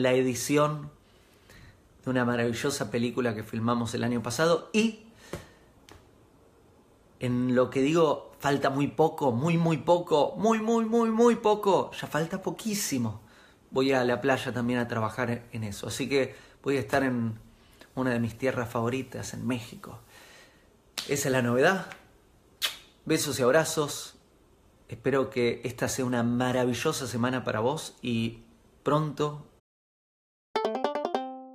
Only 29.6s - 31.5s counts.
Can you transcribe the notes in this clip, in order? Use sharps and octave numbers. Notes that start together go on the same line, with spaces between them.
A4
A3
C4
D4
D4
F4
C4